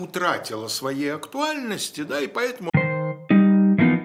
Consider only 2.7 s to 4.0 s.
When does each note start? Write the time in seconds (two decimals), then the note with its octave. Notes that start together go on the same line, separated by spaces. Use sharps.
2.74 D#3 C5
3.30 G3 D#4
3.78 E3 F3 A#3 B3 D#4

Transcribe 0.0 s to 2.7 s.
утратила своей актуальности, да, и поэтому